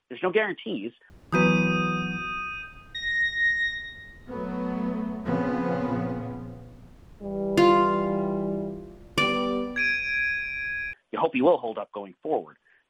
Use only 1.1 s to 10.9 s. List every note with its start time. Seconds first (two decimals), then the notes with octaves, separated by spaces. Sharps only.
1.32 E3 F#3 B3 D#6 G6 D#7
2.95 A#6
4.29 F#3 A3 B3
5.25 A#2 C#3 F3 B3 C4
7.22 E3 G3
7.57 F4
9.18 G3 B3 D5
9.76 G#6 D7 D#7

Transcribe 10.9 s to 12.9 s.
You hope he will hold up going forward.